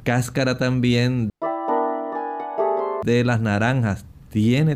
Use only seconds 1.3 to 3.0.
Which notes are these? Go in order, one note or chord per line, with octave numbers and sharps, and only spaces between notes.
E4 D5 E5 G5
B3 D4 A#4
D5 G#5
F#5
A3 G4 G#4
C5 C6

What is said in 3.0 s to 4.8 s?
de las naranjas tiene